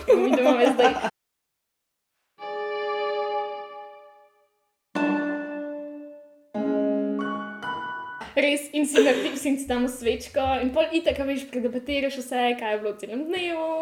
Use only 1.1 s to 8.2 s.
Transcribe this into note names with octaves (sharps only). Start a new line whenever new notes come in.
G#4 D5 G#5
D4 A5
G#3 C#4
C#6 F#6
B5 F#6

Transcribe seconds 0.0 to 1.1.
Mi doma je zdaj